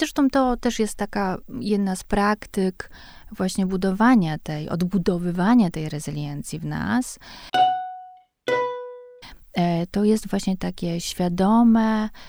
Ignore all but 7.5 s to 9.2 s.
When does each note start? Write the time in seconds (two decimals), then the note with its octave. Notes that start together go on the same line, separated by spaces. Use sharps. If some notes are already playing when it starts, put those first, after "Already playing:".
7.54 F#5
8.48 B4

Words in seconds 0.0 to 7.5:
Zresztą to też jest taka jedna z praktyk właśnie budowania tej, odbudowywania tej rezyliencji w nas.